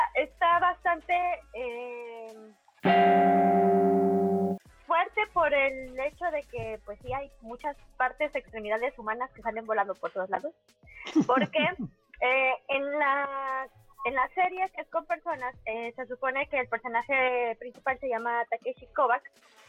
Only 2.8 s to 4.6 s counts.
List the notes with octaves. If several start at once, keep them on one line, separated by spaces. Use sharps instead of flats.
F#2 G3 C#4 F#4 G4 F5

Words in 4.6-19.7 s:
fuerte por el hecho de que, pues sí, hay muchas partes, extremidades humanas que salen volando por todos lados. Porque eh, en la en la serie que es con personas, eh, se supone que el personaje principal se llama Takeshi Kovac.